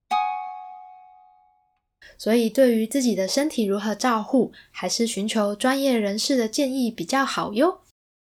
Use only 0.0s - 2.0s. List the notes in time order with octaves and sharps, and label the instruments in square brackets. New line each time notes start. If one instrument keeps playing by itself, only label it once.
[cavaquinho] F#5 G#5 C#6 D#6